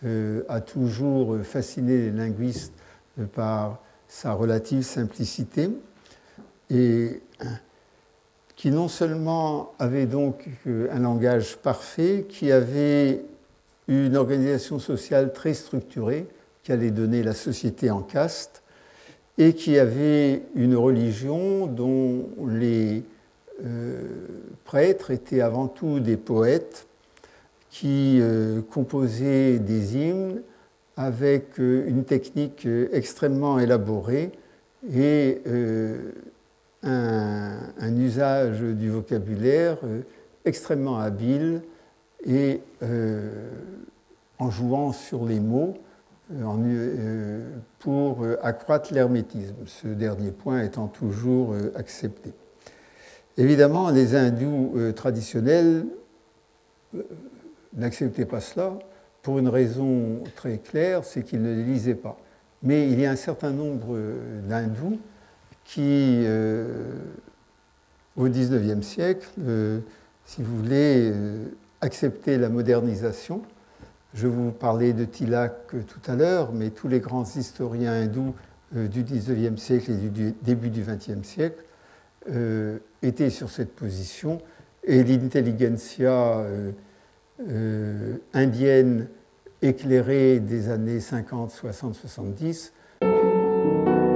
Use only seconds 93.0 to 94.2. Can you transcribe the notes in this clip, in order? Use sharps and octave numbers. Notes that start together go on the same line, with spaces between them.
F#3 A4
F#3
F#3
D#3
B3 F#4